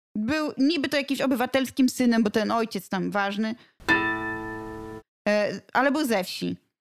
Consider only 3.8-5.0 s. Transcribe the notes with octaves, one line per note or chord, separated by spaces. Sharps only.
A2 A6